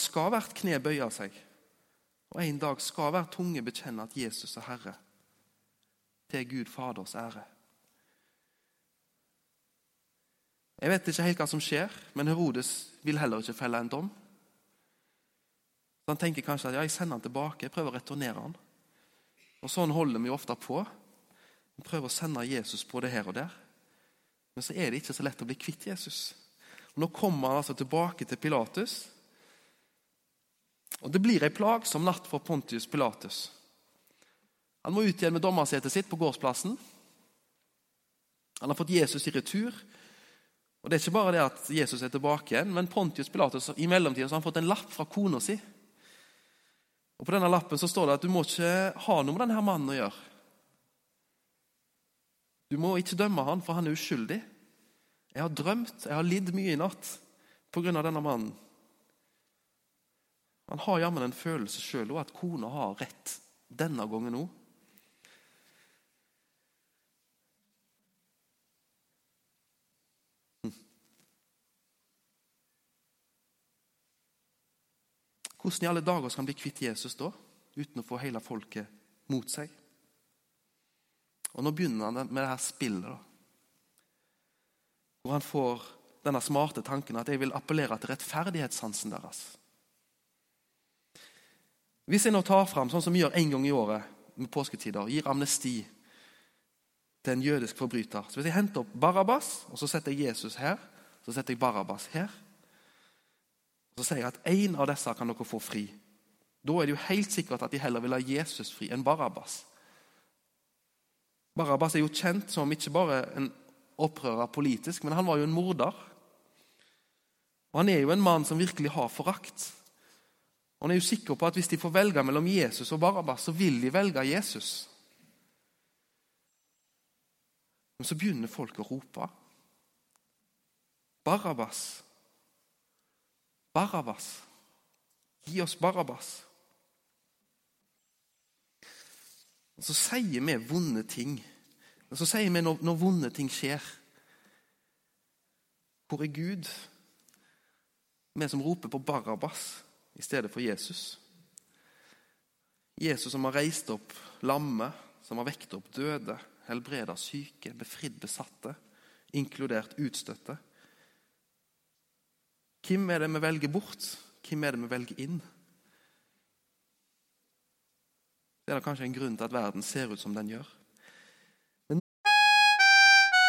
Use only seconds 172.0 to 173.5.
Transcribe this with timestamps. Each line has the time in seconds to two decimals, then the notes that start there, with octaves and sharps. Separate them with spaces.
172.26 G#5
172.80 G5
173.33 F#5